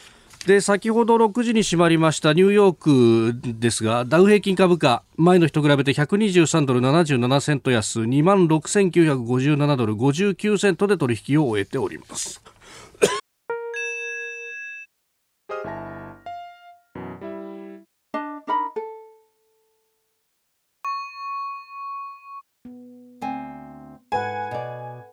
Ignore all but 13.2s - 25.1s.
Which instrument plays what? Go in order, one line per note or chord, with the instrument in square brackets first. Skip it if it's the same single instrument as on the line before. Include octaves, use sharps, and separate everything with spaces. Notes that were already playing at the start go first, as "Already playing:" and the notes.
[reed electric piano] A#4
[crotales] G#6 E7
[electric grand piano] G4 G#4 C5 D#5 D#6 F6
G1 E4 E5 G#5 A5 A#6
F5
F#2 B2 E3
G3 E4 E5
[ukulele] D4 D#5 A5
D4 D#4 A#4 B5
A4
[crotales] C#6
[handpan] B3
[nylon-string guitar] D2 C4 G#5
[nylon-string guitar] G#2 [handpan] A4 B4 F#5 [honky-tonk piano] G#5
[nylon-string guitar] B2 D5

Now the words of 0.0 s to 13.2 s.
で先ほど6時に閉まりましたニューヨークですがダウ平均株価前の日と比べて123ドル77セント安2万6957ドル59セントで取引を終えております